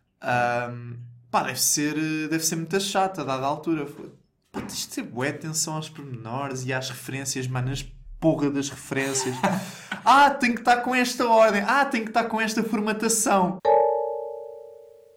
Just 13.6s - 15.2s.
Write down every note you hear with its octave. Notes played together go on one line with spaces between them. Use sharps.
A4 A#4 C#5 D5 G#5 A5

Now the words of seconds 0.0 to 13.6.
Ahm, pá, deve ser, deve ser muito chato a dada altura. Pá, tens de ter boa atenção aos pormenores e às referências, mano, as porra das referências. ah, tem que estar com esta ordem. Ah, tem que estar com esta formatação.